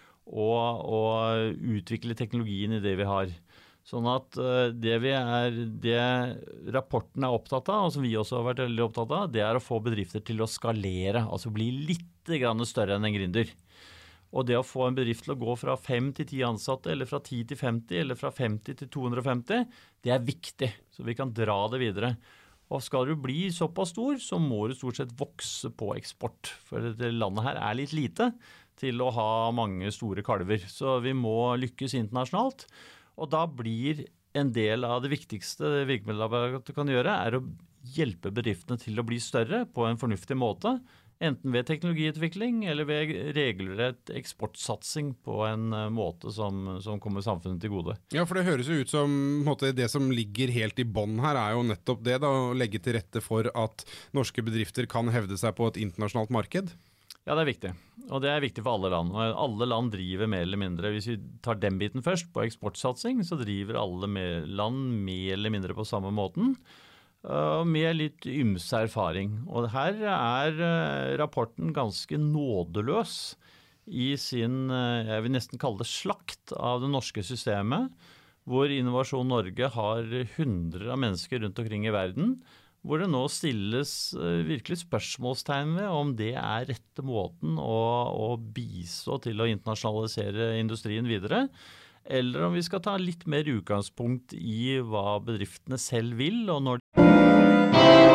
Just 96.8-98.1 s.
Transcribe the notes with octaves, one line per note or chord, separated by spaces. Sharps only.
F3 G#3 A#3 D4 D#4 B4 F5
B3
C#3 D#4 E4 G4 C5 E5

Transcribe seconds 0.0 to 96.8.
og, og, utvikle teknologien i det vi har. Sånn at eh, det, vi er, det rapporten er opptatt av, og som vi også har vært veldig opptatt av, det er å få bedrifter til å skalere. Altså bli litt større enn en gründer. Og det å få en bedrift til å gå fra 5 til 10 ansatte, eller fra 10 til 50, eller fra 50 til 250, det er viktig. Så vi kan dra det videre. Og skal du bli såpass stor, så må du stort sett vokse på eksport. For dette landet her er litt lite til å ha mange store kalver. Så vi må lykkes internasjonalt. Og da blir en del av det viktigste virkemiddelapparatet kan gjøre, er å hjelpe bedriftene til å bli større på en fornuftig måte. Enten ved teknologiutvikling eller ved regelrett eksportsatsing på en eh, måte som, som, kommer samfunnet til gode. Ja, for Det høres jo ut som måte, det som ligger helt i bånn her, er jo nettopp det. da, Å legge til rette for at norske bedrifter kan hevde seg på et internasjonalt marked. Ja, det er viktig. Og det er viktig for alle land. Og alle land driver mer eller mindre. Hvis vi tar den biten først, på eksportsatsing, så driver alle land mer eller mindre på samme måten. Med litt ymse erfaring. Og her er eh, rapporten ganske nådeløs i sin, eh, jeg vil nesten kalle det slakt av det norske systemet. Hvor Innovasjon Norge har hundrer av mennesker rundt omkring i verden hvor det nå stilles eh, virkelig spørsmålstegn ved om det er rette måten å, å, bistå til å internasjonalisere industrien videre. Eller om vi skal ta litt mer utgangspunkt i hva bedriftene selv vil, og når